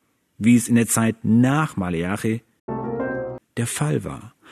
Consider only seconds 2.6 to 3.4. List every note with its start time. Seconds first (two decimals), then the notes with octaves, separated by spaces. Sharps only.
2.68 C2 A3 A4
2.84 A#3 A#4
2.99 B2 C4 C5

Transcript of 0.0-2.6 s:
wie es in der Zeit nach Maleachi